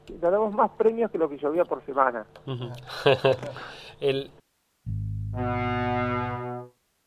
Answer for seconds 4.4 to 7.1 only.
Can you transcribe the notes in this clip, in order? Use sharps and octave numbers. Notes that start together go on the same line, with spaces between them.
G#1
B2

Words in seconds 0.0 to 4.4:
ganamos más premios que lo que llovía por semana. El,